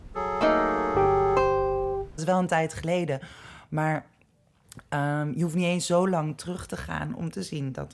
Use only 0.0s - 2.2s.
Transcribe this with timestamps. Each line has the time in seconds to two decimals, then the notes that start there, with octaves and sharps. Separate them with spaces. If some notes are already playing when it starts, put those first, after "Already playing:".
0.15 F#3 G#4 A4
0.41 A3 A#3 D#4
0.95 G1 G4 G5
1.37 C5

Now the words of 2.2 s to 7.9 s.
is wel een tijd geleden. Maar ehm, je hoeft niet eens zo lang terug te gaan om te zien dat